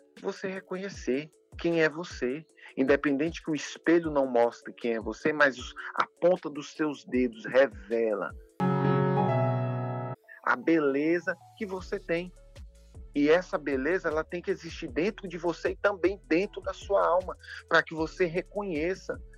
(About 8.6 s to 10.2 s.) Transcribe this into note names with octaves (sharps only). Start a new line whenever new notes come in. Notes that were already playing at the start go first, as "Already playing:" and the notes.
Already playing: C#3 F#3 G#5
C#3 F#3
B2 F#3 G#5
E5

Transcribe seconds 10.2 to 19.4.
a beleza que você tem. E essa beleza ela tem que existir dentro de você e também dentro da sua alma, para que você reconheça